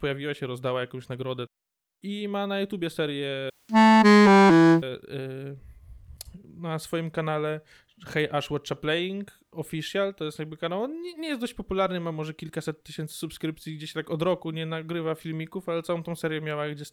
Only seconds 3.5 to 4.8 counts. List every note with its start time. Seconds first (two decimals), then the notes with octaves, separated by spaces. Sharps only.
3.72 A3
4.04 G#3
4.27 G3
4.50 E3